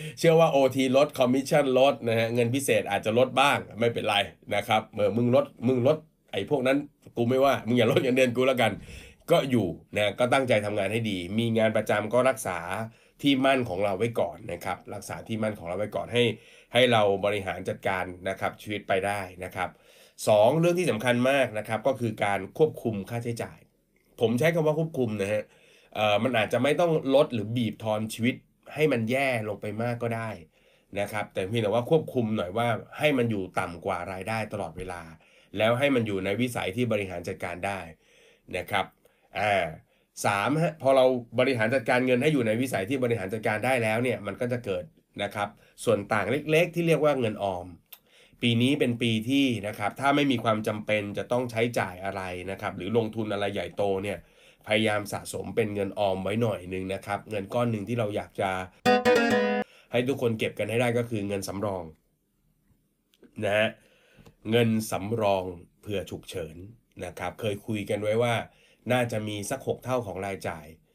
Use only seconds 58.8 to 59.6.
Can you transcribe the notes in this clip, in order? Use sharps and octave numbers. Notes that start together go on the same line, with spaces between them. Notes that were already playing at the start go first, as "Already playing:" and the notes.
G#3 B3
B3 D#4
A#3 C#4
G#3 B3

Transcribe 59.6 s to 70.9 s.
ให้ทุกคนเก็บกันให้ได้ก็คือเงินสำรองนะฮะเงินสำรองเผื่อฉุกเฉินนะครับ เคยคุยกันไว้ว่าน่าจะมีสักหกเท่าของรายจ่าย